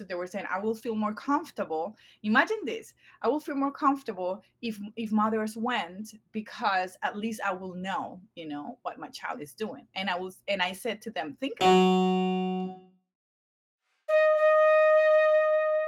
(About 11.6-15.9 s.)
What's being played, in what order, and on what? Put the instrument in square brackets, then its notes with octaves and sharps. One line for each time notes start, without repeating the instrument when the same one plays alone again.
[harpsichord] F#3
[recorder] D#5
D#5